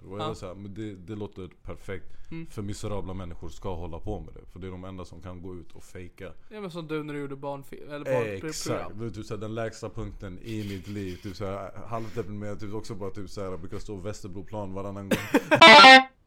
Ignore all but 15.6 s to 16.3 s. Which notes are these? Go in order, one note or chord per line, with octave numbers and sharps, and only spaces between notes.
E4
A3
D4
G3
C4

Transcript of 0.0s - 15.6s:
Och jag Ja. var så här, men det, det låter perfekt. Mm. För miserabla människor ska hålla på med det. För det är de enda som kan gå ut och fejka. Ja men som du när du gjorde barnfilm, eller barnprogram. Exakt, det är typ såhär, den lägsta punkten i mitt liv. Typ såhär, halvdeprimerad, typ också bara typ såhär, jag brukar stå Västerbroplan varannan gång.